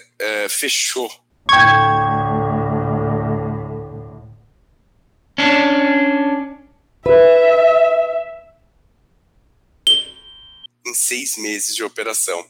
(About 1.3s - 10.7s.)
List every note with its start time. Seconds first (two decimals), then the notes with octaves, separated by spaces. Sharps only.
1.49 D2 A2 G5 C#6 G#6
5.38 C#4 D4
7.06 B4 E5
9.87 G7